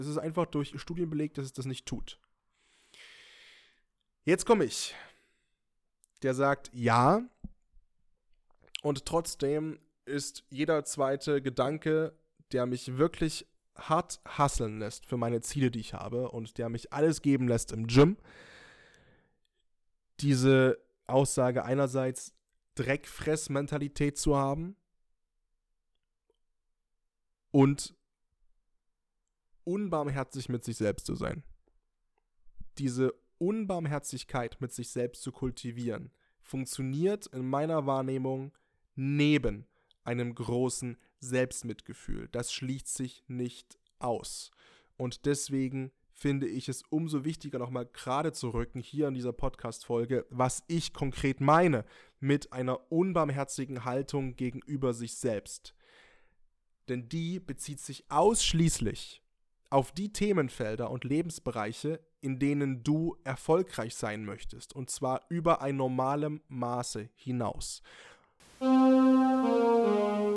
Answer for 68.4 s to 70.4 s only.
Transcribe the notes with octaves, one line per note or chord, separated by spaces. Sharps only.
C4
A#3
G#3